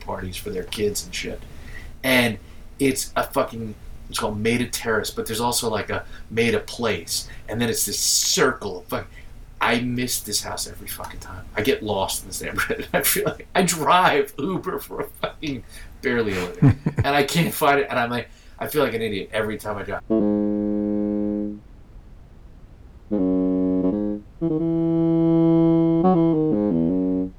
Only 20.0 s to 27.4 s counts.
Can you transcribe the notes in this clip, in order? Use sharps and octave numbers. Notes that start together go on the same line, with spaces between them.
A2
G#2
G#2
F#2
F#2
G#2
E3
D#3
E3
F#3
E3
D#3
G#2
E2
F#2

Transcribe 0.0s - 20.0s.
parties for their kids and shit. And it's a fucking it's called Maida Terrace, but there's also like a Maida Place, and then it's this circle of fuck. I miss this house every fucking time. I get lost in this neighborhood. I feel like I drive Uber for a fucking barely a living, and I can't find it. And I'm like, I feel like an idiot every time I drive.